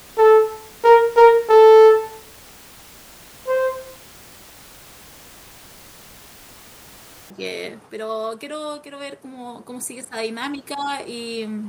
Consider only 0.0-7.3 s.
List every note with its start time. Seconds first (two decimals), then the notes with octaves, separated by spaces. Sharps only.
0.18 A4
0.84 A#4
1.17 A#4
1.49 A4
3.48 C5